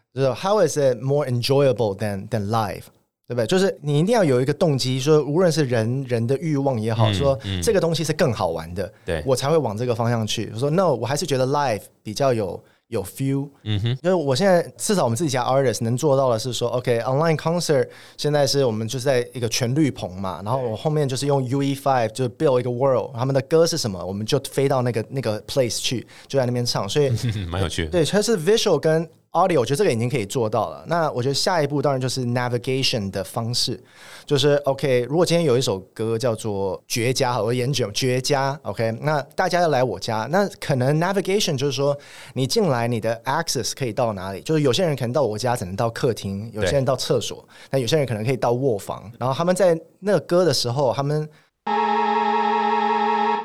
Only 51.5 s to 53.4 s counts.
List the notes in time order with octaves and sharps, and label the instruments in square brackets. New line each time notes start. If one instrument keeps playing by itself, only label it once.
[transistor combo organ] A3 G#4 A#5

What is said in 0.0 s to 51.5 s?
就是 how is it more enjoyable than than live？对不对？就是你一定要有一个动机，说无论是人人的欲望也好，嗯说嗯这个东西是更好玩的，对我才会往这个方向去。我说 no，我还是觉得 live 比较有有 feel，嗯哼，因为我现在至少我们自己家 artist 能做到的是说，OK，online、concert 现在是我们就是在一个全绿棚嘛，然后我后面就是用 UE five 就 build 一个 world，他们的歌是什么，我们就飞到那个那个 place 去，就在那边唱，所以嗯 蛮有趣的。对，它是 visual 跟 audio，我觉得这个已经可以做到了。那我觉得下一步当然就是 navigation 的方式，就是 OK，如果今天有一首歌叫做《绝佳》，我研究绝佳，OK，那大家要来我家，那可能 navigation 就是说 你进来，你的 access 可以到哪里？就是有些人可能到我家只能到客厅，有些人到厕所，那有些人可能可以到卧房，然后他们在那个歌的时候，他们。